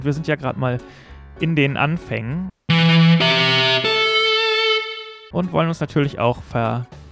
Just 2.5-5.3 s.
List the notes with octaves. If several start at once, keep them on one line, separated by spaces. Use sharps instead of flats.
E3
G4 E5
A4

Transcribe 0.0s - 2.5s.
wir sind ja gerade mal in den Anfängen